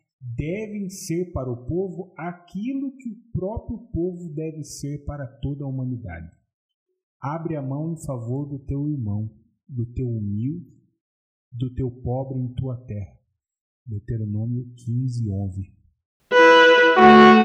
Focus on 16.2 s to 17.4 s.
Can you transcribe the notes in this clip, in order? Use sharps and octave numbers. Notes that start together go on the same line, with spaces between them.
E4 B4
A3 F#4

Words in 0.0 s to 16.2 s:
devem ser para o povo aquilo que o próprio povo deve ser para toda a humanidade. Abre a mão em favor do teu irmão, do teu humilde, do teu pobre em tua terra. Deuteronômio 15, 11.